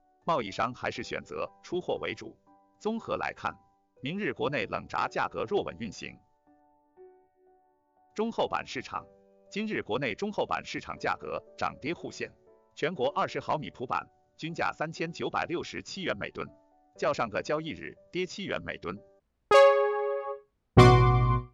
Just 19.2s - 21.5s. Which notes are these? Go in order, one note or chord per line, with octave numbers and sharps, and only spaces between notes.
G#4 C#5
A1 B2 F#4 C6 D6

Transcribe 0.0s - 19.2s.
贸易商还是选择出货为主。综合来看，明日国内冷轧价格若稳运行。中厚板市场，今日国内中厚板市场价格涨跌互现，全国二十毫米普板均价三千九百六十七元每吨，较上个交易日跌七元每吨，